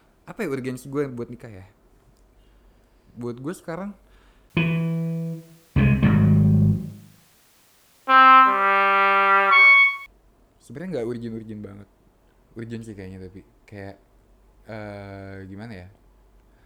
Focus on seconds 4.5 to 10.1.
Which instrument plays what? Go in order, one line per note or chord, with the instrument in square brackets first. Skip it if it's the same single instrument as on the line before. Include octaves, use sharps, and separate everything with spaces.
[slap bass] E3
C2 C3 F3 G#3
G#1 G#2 F#3 G3
[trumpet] C4
G3
C#6